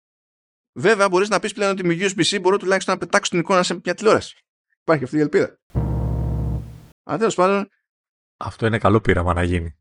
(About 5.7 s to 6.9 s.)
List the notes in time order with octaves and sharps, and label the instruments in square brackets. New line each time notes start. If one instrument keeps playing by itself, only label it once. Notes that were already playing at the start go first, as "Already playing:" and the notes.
[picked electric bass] C2 A#2 D#3